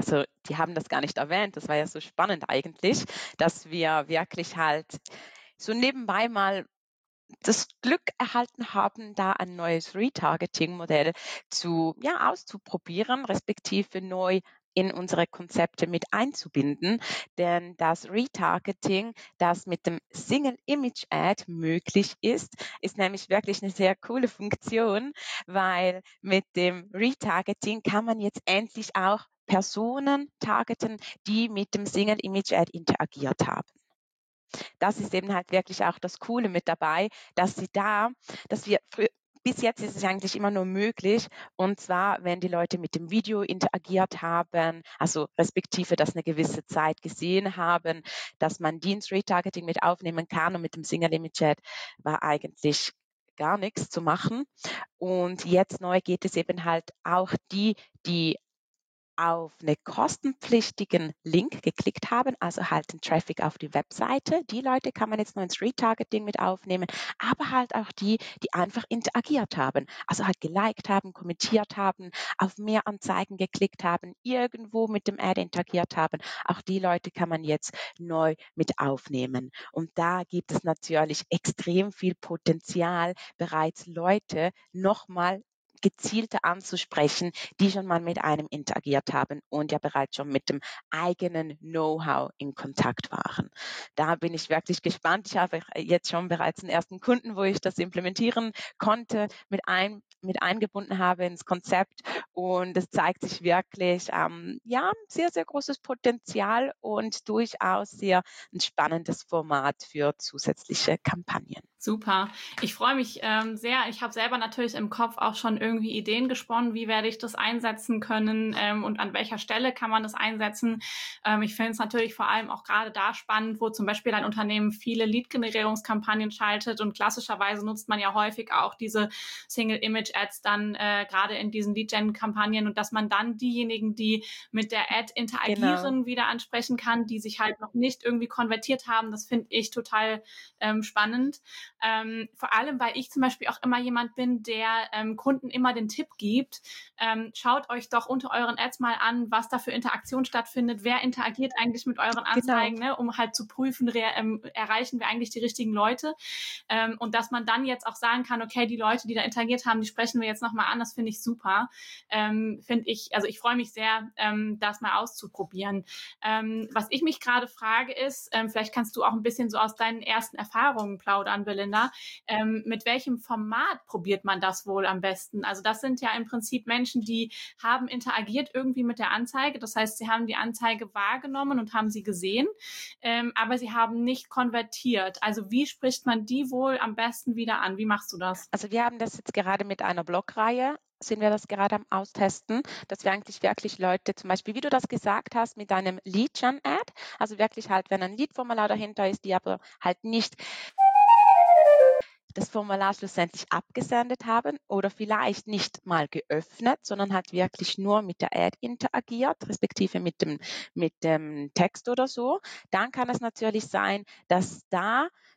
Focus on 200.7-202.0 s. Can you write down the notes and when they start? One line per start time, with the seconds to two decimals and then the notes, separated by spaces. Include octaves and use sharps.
200.79 G5
200.94 G#5
201.08 A#5
201.17 G#5
201.26 G5
201.36 F5
201.46 F5
201.55 D#5
201.65 D5
201.79 C5